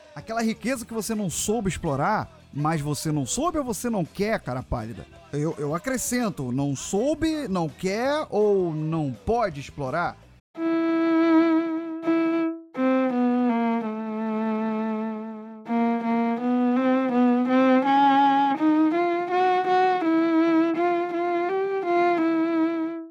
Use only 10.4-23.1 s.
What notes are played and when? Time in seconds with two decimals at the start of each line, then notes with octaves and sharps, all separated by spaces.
10.59 E4
12.04 E4
12.77 C4
13.14 B3
13.49 A#3
13.86 A3
15.67 A#3
16.04 A#3
16.41 B3
16.77 C4
17.13 B3
17.49 C4
17.86 C#4
18.58 D#4
18.95 F4
19.31 F#4
19.68 F#4
20.05 E4
20.77 F4
21.14 F4
21.49 G4
21.86 F4
22.22 E4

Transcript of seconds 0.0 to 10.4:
Aquela riqueza que você não soube explorar, mas você não soube ou você não quer, cara pálida? Eu, eu acrescento, não soube, não quer ou não pode explorar?